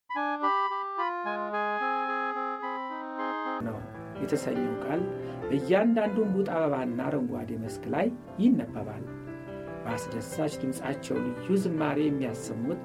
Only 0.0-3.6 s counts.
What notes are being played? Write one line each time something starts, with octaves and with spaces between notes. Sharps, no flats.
B5
D4 G#5
G4 B5
G4
F4 B5
G#3 G#5
G#4 G#5
C4
G#4
C4
C4 B5
D#4
G#4 C6
C4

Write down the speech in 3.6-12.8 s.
ነው የተሰኘው ቃል በእያንዳንዱን ቡጥ አበባና አረንጓዴ መስክ ላይ ይነበባል። በአስደሳች ድምፃቸው ልዩ ዝማሬ የሚያሰሙት